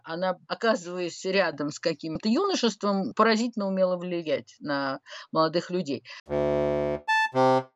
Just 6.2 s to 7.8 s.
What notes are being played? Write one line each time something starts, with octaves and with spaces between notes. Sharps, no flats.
D2
A5
C3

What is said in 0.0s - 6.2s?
Она, оказываясь рядом с каким-то юношеством, поразительно умела влиять на молодых людей.